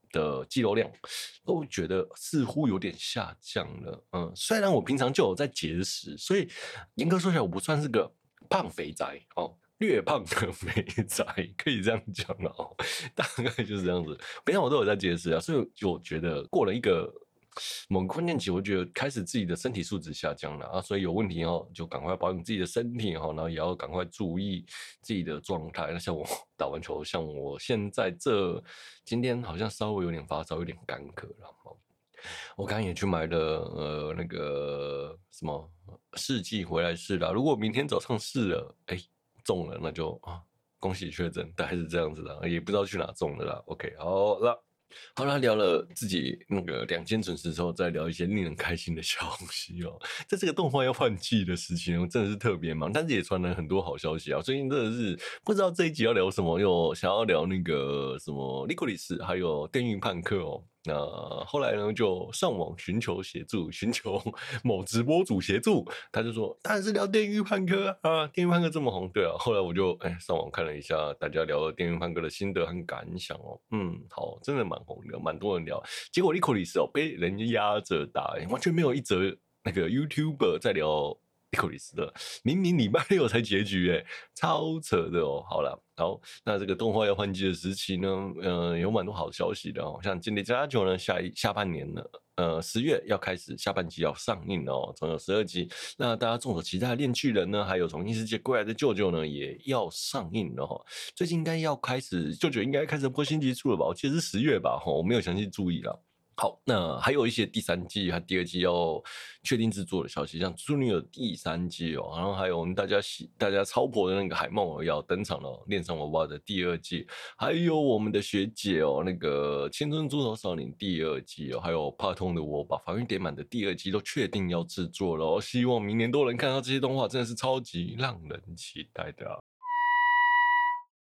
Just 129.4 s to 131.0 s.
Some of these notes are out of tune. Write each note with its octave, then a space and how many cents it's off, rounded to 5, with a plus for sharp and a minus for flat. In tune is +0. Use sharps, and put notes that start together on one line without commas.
B5 -25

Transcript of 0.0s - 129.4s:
的肌肉量都觉得似乎有点下降了，嗯，虽然我平常就有在节食，所以严格说起来我不算是个胖肥宅哦，略胖的 肥宅可以这样讲了哦，大概就是这样子。平常我都有在节食啊，所以我觉得过了一个。某个关键期，我觉得开始自己的身体素质下降了啊，所以有问题哦，就赶快保养自己的身体哈，然后也要赶快注意自己的状态。那像我打完球，像我现在这今天好像稍微有点发烧，有点干咳了。我刚刚也去买了呃那个什么试剂回来试了，如果明天早上试了，哎中了，那就啊恭喜确诊，大概是这样子的，也不知道去哪中的啦。OK，好了。好啦，聊了自己那个两件蠢事之后，再聊一些令人开心的消息哦。在这个动画要换季的时期，真的是特别忙，但是也传来很多好消息啊。最近真的是不知道这一集要聊什么，又想要聊那个什么《利库里斯》，还有《电运叛客》哦。那后来呢，就上网寻求协助，寻求某直播主协助，他就说：“当然是聊《电驭叛客》啊，《电驭叛客》这么红，对啊。”后来我就哎上网看了一下大家聊《电驭叛客》的心得和感想哦，嗯，好，真的蛮红的，蛮多人聊。结果利克里斯哦被人家压着打，完全没有一则那个 YouTuber 在聊。利克里斯的，明明礼拜六才结局诶，超扯的哦。好了，好，那这个动画要换季的时期呢，呃，有蛮多好消息的哦。像《间谍家家酒》呢，下一下半年呢，呃，十月要开始下半季要上映哦，总有十二集。那大家众所期待的《链锯人》呢，还有从异世界归来的舅舅呢，也要上映了哈。最近应该要开始，舅舅应该开始播新集数了吧？我记得是十月吧？哈，我没有详细注意了。好，那还有一些第三季和第二季要确定制作的消息，像《猪女》的第三季哦，然后还有我们大家喜、大家超婆的那个海梦要登场了，《恋上娃娃》的第二季，还有我们的学姐哦，那个《青春猪头少年》第二季哦，还有怕痛的我把防御点满的第二季都确定要制作了哦，希望明年都能看到这些动画，真的是超级让人期待的。